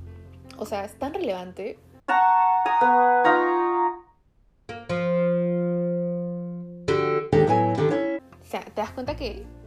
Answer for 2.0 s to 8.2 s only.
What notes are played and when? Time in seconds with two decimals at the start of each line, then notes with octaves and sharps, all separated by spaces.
2.08 F#5 A5 A#5 C#6
2.65 G#5 A#5 D#6
2.81 B3 B4
3.24 D#4 F4 A#5 C#6
4.69 A#3
4.89 F3
6.88 D3 F#4 G4
7.32 D#2 D#3 G#3 D4 G4 A4
7.47 A2 F#3 B3 E4 F#5 G#5
7.77 D3 D#3 D4 G4
7.90 C#4 E4 C#5